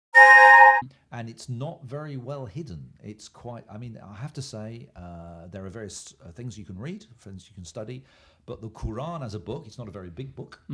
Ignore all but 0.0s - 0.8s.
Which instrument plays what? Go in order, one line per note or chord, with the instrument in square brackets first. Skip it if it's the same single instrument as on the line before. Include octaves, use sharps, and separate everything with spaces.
[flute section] C5 G#5 A#5 [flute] A#6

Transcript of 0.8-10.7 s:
And it's not very well hidden. It's quite, I mean, I have to say, uh, there are various uh, things you can read, things you can study, but the Quran as a book, it's not a very big book,